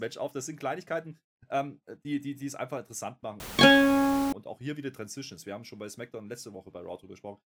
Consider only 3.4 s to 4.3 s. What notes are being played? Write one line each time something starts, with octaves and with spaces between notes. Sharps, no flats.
C#4 G#5 C#6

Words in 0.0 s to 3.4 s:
Match auf. Das sind Kleinigkeiten, ähm, die, die, die es einfach interessant machen.